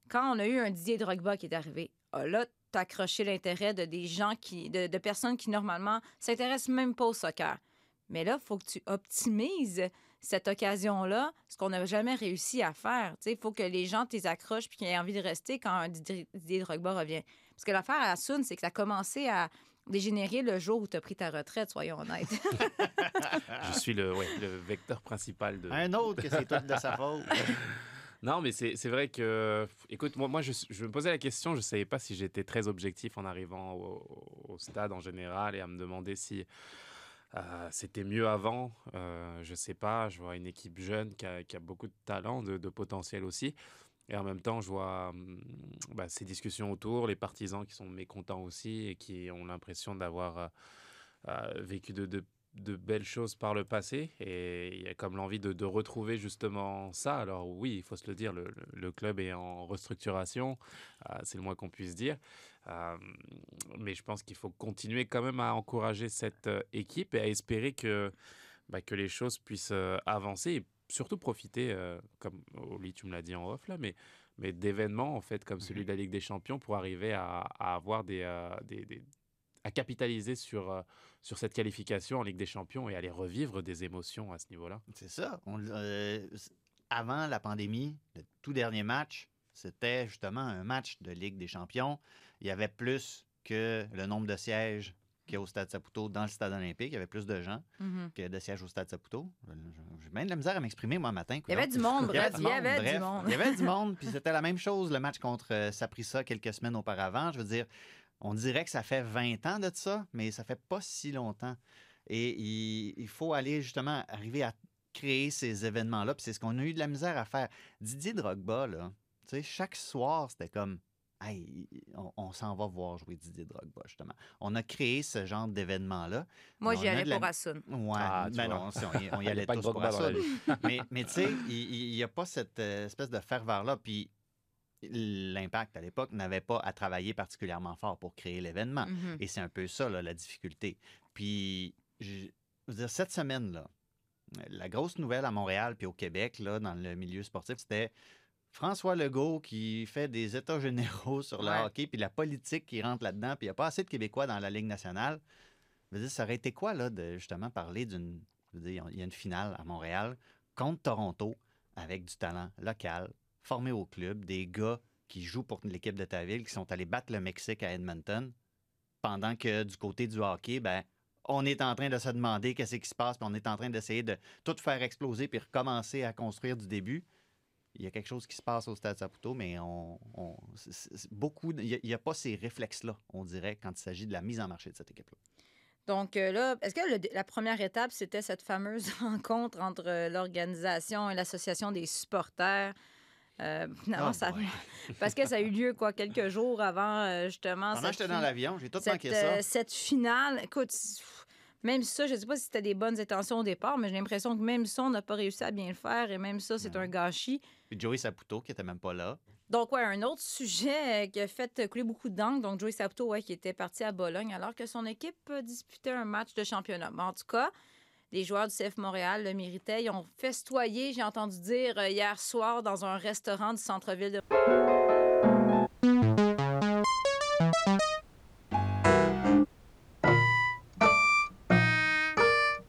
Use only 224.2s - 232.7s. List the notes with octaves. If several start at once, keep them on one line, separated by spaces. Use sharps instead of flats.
G#4 A4 C5 C#5 E5 F6
B3 F#4
C5 D#5
E4 A4 D#5
B2 G#3 A#3
G#5 A5
B3
A2
G#3
C#3
G#3
C6
C#5
D5
E3
E5
G3
D#5
G1 G#5
C2 E3 F#4 A#4
G#2 G#3 D4 C5
D2 A#2 B5
A3 A4 D5 D6
A#1 D#4
G#4 A#4 D5